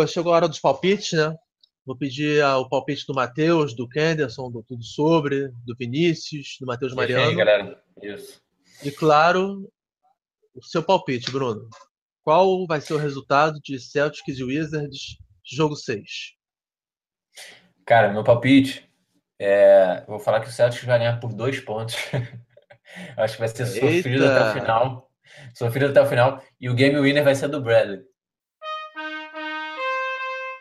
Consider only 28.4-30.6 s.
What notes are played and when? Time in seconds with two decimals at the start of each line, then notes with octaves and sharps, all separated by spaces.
28.61 D#5
28.95 D#4
29.33 D#4
29.76 C5
30.16 C5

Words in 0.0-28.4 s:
Chegou a hora dos palpites, né? Vou pedir o palpite do Matheus, do Kenderson, do Tudo Sobre, do Vinícius, do Matheus Mariano. Aí, galera. Isso. E claro, o seu palpite, Bruno. Qual vai ser o resultado de Celtics e Wizards, jogo 6? Cara, meu palpite é, vou falar que o Celtics vai ganhar por dois pontos. Acho que vai ser sofrido Eita. até o final. Sofrido até o final. E o game winner vai ser do Bradley.